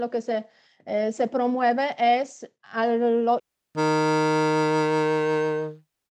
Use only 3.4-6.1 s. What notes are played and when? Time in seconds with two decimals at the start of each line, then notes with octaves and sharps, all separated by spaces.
3.77 D#3